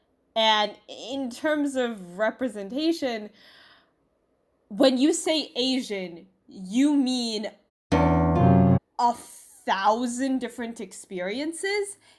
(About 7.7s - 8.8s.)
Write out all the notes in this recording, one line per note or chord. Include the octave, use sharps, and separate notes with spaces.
E2 C#4 D4
F#2 C3 F4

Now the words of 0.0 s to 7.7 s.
And in terms of representation, when you say Asian, you mean